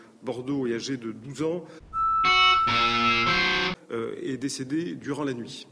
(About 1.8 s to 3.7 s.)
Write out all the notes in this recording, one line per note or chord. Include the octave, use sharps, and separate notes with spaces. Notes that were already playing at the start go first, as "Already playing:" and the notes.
E6
F#4
A#2 A#4
F#3 C5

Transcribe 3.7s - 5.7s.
euh, est décédé durant la nuit.